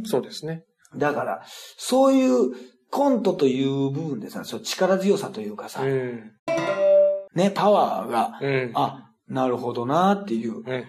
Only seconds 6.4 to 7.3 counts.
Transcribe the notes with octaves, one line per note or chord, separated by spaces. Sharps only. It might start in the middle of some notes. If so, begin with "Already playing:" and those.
E4
F3
G3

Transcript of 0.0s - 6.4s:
そうですね。だから、そういうコントという部分でさ、そう力強さというかさ、うん。